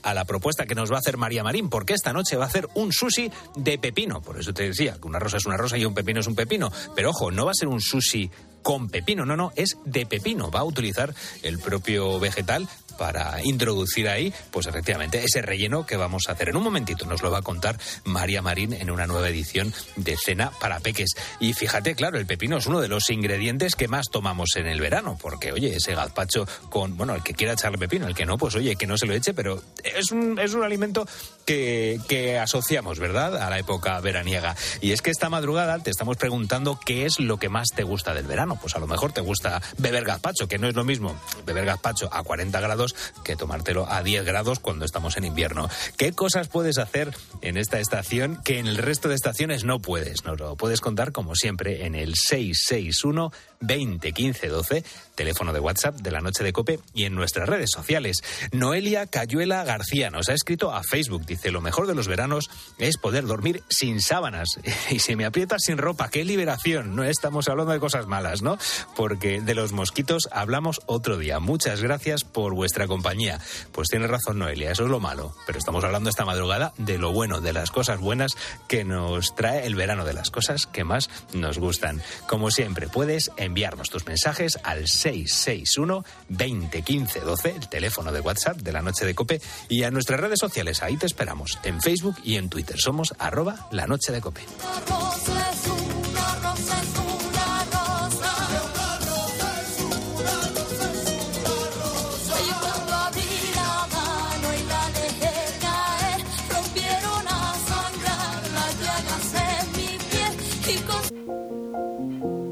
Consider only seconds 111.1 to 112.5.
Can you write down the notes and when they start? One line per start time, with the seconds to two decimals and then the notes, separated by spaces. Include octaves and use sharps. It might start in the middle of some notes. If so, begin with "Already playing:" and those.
Already playing: A#3
111.27 F4 C5 F5
111.50 A#3
111.74 F4 C5 F5
111.98 C3
112.21 F3 C4 A#4 F5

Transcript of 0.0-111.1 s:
a la propuesta que nos va a hacer María Marín, porque esta noche va a hacer un sushi de pepino. Por eso te decía que una rosa es una rosa y un pepino es un pepino. Pero ojo, no va a ser un sushi con pepino, no, no, es de pepino. Va a utilizar el propio vegetal para introducir ahí, pues efectivamente, ese relleno que vamos a hacer. En un momentito nos lo va a contar María Marín en una nueva edición de Cena para Peques. Y fíjate, claro, el pepino es uno de los ingredientes que más tomamos en el verano, porque, oye, ese gazpacho con, bueno, el que quiera echarle pepino, el que no, pues oye, que no se lo eche, pero es un, es un alimento que, asociamos, ¿verdad?, a la época veraniega. Y es que esta madrugada te estamos preguntando qué es lo que más te gusta del verano. Pues a lo mejor te gusta beber gazpacho, que no es lo mismo beber gazpacho a 40 grados que tomártelo a 10 grados cuando estamos en invierno. ¿Qué cosas puedes hacer en esta estación que en el resto de estaciones no puedes? Nos lo puedes contar como siempre en el 661 20 15 12, teléfono de WhatsApp de la noche de Cope y en nuestras redes sociales. Noelia Cayuela García nos ha escrito a Facebook. Dice, lo mejor de los veranos es poder dormir sin sábanas y si me aprietas sin ropa. ¡Qué liberación! No estamos hablando de cosas malas, ¿no? Porque de los mosquitos hablamos otro día. Muchas gracias por vuestra compañía. Pues tiene razón Noelia, eso es lo malo. Pero estamos hablando esta madrugada de lo bueno, de las cosas buenas que nos trae el verano, de las cosas que más nos gustan. Como siempre, puedes enviarnos tus mensajes al 661 20 15 12, el teléfono de WhatsApp de la noche de Cope, y a nuestras redes sociales. Ahí te esperamos, en Facebook y en Twitter. Somos arroba la noche de Cope.